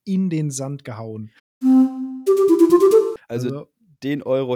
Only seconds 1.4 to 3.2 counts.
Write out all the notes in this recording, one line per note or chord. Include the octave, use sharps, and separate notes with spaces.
C4
G4
G4
E4
E4
F4
G4
A4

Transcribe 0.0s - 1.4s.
in den Sand gehauen.